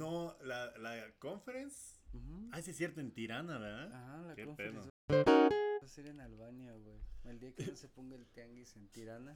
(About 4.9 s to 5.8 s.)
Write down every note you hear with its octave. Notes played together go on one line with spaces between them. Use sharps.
D3 C5
C#4 D#4 F#4 A#4 C#5 F#5
G#4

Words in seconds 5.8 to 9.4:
va a ser en Albania, güey. El día que no se ponga el tianguis en Tirana.